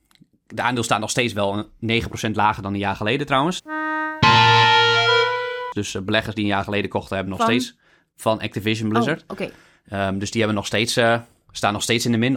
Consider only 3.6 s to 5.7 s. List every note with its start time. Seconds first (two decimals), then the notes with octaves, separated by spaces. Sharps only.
3.68 D#4
4.24 A#4 A5 C6
4.96 F5
5.08 B4